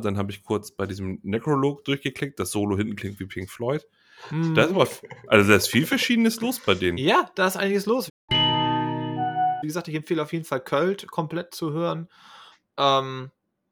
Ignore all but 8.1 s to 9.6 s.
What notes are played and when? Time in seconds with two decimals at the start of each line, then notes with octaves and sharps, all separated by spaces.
8.31 B2 D#3 D#4 A5 C7 F#7
9.17 F#5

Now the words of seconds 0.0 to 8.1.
Dann habe ich kurz bei diesem Necrolog durchgeklickt. Das Solo hinten klingt wie Pink Floyd. Hm. Da ist aber, also da ist viel Verschiedenes los bei denen. Ja, da ist einiges los.